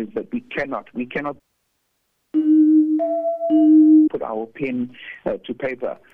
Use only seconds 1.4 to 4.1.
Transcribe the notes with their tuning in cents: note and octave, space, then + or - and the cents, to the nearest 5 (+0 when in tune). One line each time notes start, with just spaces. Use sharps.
D#4 -15
E5 +25
D#4 -10